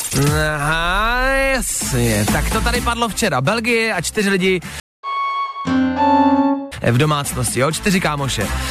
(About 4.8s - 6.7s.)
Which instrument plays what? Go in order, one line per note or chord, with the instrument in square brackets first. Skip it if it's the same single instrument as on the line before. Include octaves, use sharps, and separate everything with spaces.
[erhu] C#6
[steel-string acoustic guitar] F2 C4 D4
[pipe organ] C#4 [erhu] A5